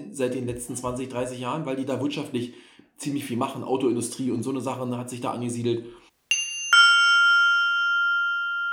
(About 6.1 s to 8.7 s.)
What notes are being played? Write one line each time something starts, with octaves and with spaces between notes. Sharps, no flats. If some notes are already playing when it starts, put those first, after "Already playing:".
F7
F6